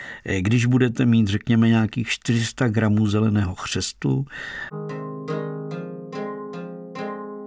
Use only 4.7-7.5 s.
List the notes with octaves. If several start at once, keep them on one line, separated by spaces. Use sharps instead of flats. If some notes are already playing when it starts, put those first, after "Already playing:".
Already playing: D#3 G#3 D#4
C3
D#3 G#3 D#4
F3
G#3 C4
F3
G#3 C4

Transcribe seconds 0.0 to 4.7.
e, když budete mít, řekněme, nějakých 400 gramů zeleného chřestu,